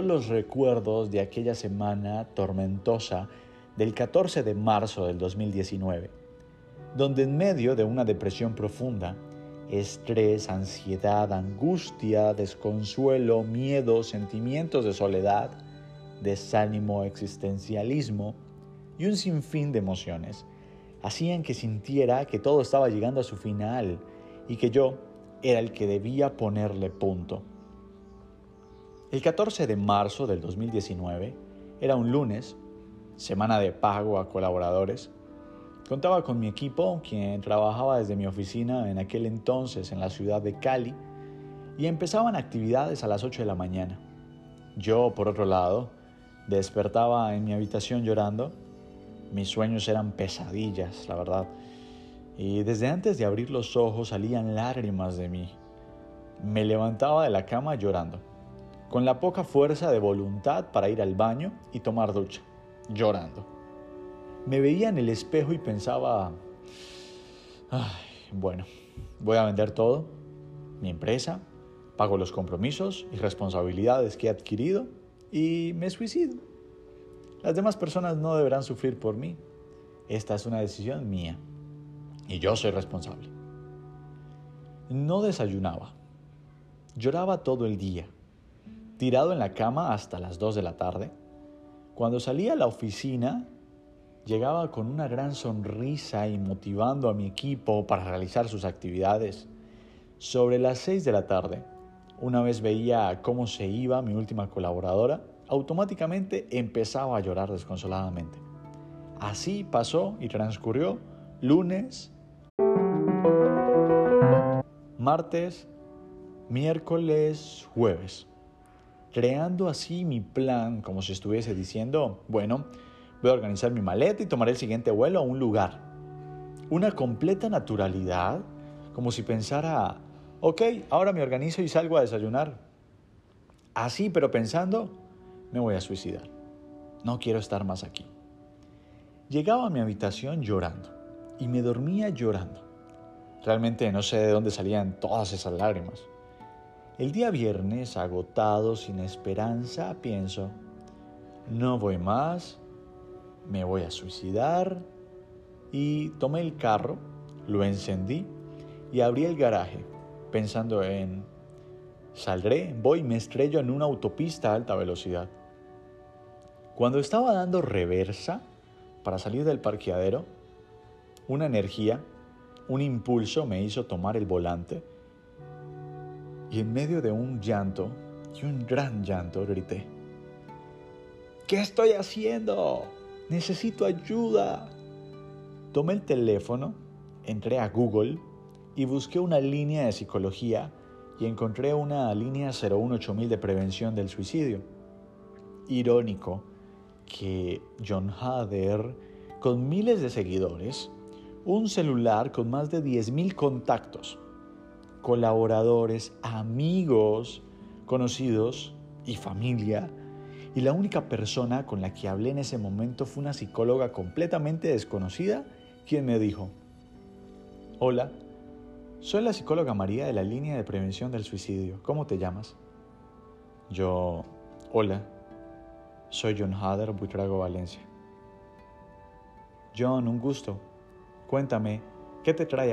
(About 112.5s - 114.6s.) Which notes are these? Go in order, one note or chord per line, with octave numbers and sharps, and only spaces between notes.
A3 G4
F#3
D#3
F#3
E3 B4
B3 C5
F#4
B4
E3
F#4 B4
B3
B4
C3
C5
C3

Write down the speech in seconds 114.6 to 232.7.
martes, miércoles, jueves, creando así mi plan como si estuviese diciendo, bueno, voy a organizar mi maleta y tomaré el siguiente vuelo a un lugar. Una completa naturalidad, como si pensara, ok, ahora me organizo y salgo a desayunar. Así, pero pensando, me voy a suicidar. No quiero estar más aquí. Llegaba a mi habitación llorando y me dormía llorando. Realmente no sé de dónde salían todas esas lágrimas. El día viernes, agotado, sin esperanza, pienso, no voy más, me voy a suicidar y tomé el carro, lo encendí y abrí el garaje pensando en, saldré, voy me estrello en una autopista a alta velocidad. Cuando estaba dando reversa para salir del parqueadero, una energía, un impulso me hizo tomar el volante y en medio de un llanto, y un gran llanto, grité, ¿qué estoy haciendo? Necesito ayuda. Tomé el teléfono, entré a Google y busqué una línea de psicología y encontré una línea 018000 de prevención del suicidio. Irónico que John Hader, con miles de seguidores, un celular con más de 10.000 contactos, colaboradores, amigos, conocidos y familia, y la única persona con la que hablé en ese momento fue una psicóloga completamente desconocida, quien me dijo, hola, soy la psicóloga María de la línea de prevención del suicidio, ¿cómo te llamas? Yo, hola, soy John Hader Buitrago Valencia. John, un gusto. Cuéntame, ¿qué te trae